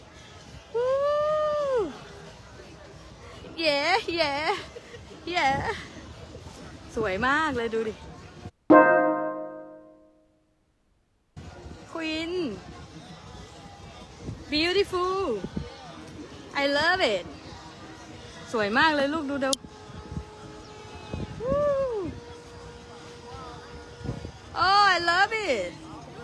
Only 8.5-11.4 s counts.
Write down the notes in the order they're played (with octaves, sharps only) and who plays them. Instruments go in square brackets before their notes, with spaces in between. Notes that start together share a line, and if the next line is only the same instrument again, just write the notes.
[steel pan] D#4 F4 C5